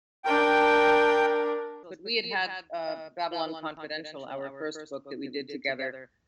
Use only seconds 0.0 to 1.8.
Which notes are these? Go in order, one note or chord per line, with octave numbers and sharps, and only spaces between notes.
D4 A#4 G5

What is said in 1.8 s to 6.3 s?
But we had had uh, Babylon Confidential, our first book that we did together